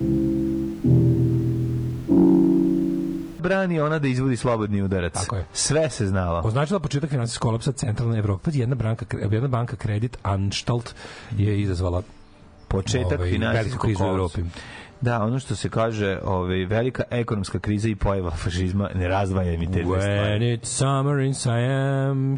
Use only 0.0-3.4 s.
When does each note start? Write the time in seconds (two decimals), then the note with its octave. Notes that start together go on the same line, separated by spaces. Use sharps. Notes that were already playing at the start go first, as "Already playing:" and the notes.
Already playing: C#2 C3 E3 C4
0.84 E1 E2 C3
2.08 D#3 F#3 C#4 E4